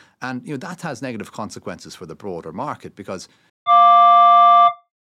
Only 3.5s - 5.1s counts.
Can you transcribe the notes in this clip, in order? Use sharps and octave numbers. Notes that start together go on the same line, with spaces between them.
F5 D6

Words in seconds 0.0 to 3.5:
And you know that has negative consequences for the broader market because